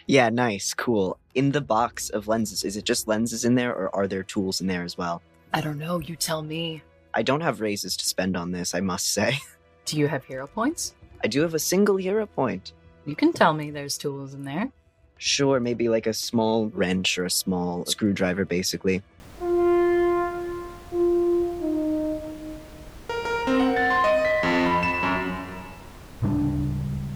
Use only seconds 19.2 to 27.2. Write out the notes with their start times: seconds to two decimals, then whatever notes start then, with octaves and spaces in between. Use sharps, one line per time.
19.40 F4
20.93 F4
21.61 D#4
23.09 A#4
23.25 A#4
23.47 C4
23.60 F#5
23.76 A6
23.90 C6
24.04 D#5
24.25 B6
24.43 F2
24.66 B5
24.83 E7
25.03 F#2
26.22 D1 C#2 G3 D4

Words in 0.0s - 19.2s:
Yeah, nice, cool. In the box of lenses, is it just lenses in there or are there tools in there as well? I don't know. You tell me. I don't have raises to spend on this, I must say. Do you have hero points? I do have a single hero point. You can tell me there's tools in there. Sure, maybe like a small wrench or a small screwdriver, basically.